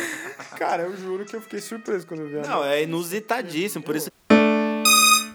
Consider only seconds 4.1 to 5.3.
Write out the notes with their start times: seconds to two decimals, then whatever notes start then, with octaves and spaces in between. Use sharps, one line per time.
4.30 A3 D4
4.85 D#6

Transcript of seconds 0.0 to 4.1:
Cara, eu juro que eu fiquei surpreso quando eu vi Não, é inusitadíssimo, por isso